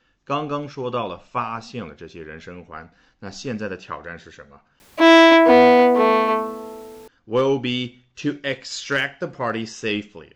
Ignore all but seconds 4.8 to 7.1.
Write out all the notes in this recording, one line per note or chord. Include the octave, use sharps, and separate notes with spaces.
E4
B3
A3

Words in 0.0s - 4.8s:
刚刚说到了发现了这些人生还，那现在的挑战是什么